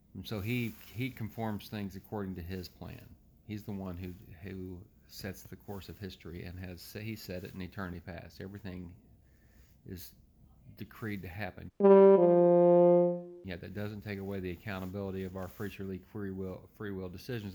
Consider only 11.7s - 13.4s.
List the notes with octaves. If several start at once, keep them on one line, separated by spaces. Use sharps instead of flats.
G3
F3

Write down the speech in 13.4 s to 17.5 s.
Yet that doesn't take away the accountability of our freely free will free will decisions